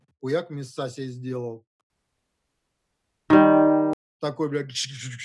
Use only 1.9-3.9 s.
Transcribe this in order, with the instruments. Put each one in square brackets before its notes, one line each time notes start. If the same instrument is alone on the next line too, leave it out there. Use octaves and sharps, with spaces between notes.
[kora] D#3 G3